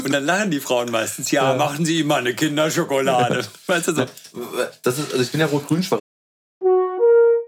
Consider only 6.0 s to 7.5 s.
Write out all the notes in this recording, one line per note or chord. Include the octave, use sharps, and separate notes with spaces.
F#4
A#4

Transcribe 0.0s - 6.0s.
und dann lachen die Frauen meistens, ja, Ja. machen Sie immer eine Kinderschokolade. Weißt du so? Das ist, also ich bin ja rot-grün schwach.